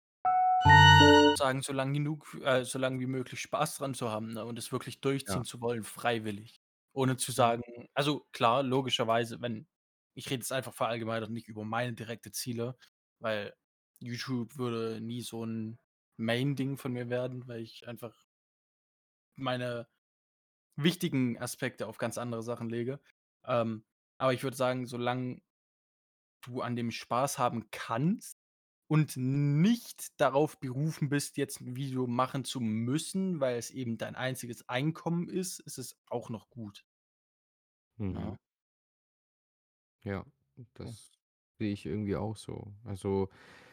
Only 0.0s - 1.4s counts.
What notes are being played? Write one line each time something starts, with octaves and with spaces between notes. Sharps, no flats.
F#5 E6
F#2 D3 A5 A#5 F#6 A#6
D4 A4 D5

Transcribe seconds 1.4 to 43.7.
sagen, so lang genug äh, so lang wie möglich Spaß dran zu haben, ne, und es wirklich Ja. durchziehen zu wollen, freiwillig. Ohne zu Ja. sagen also klar, logischerweise, wenn ich rede jetzt einfach verallgemeinert nicht über meine direkte Ziele, weil YouTube würde nie so 'n Main-Ding von mir werden, weil ich einfach meine wichtigen Aspekte auf ganz andere Sachen lege. Ähm, aber ich würde sagen, solange du an dem Spaß haben kannst und nicht darauf berufen bist, jetzt 'n Video machen zu müssen, weil es eben dein einziges Einkommen ist, ist es auch noch gut. Mhm. Ja. Ja, Hm. das sehe ich irgendwie auch so. Also,